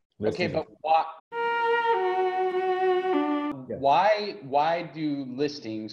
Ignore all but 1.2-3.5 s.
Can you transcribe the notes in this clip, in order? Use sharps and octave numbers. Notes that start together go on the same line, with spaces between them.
A#4
F#4
F#4
D4